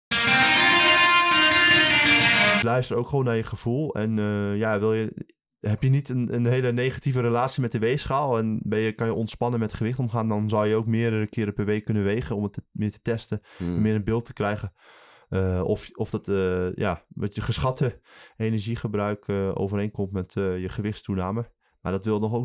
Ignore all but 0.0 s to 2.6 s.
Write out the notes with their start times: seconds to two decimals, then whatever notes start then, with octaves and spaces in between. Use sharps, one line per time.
0.12 A#3
0.28 C4
0.42 D#4
0.57 F4
0.72 F4
0.80 D#4
0.87 F4
1.32 D#4
1.52 F4
1.71 D#4
1.91 D4
2.06 A#3
2.21 A#3
2.36 G#3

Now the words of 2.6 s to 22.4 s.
luister ook gewoon naar je gevoel. En eh, ja, wil je, heb je niet een, een hele negatieve relatie met de weegschaal en ben je, kan je ontspannen met gewicht omgaan, dan zou je ook meerdere keren per week kunnen wegen om het te- meer te testen, Hmm. meer een beeld te krijgen. Eh, of, of dat eh, ja, met je geschatte energiegebruik eh, overeenkomt met je gewichtstoename. Maar dat wil nog ook